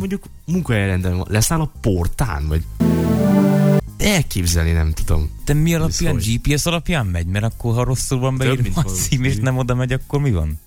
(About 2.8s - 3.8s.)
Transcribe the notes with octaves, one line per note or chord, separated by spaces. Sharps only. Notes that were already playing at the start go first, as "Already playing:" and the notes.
Already playing: E2 B2 A3
D3 G3 D4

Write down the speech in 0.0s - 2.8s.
mondjuk munkahelyrendelem, leszáll a portán? Vagy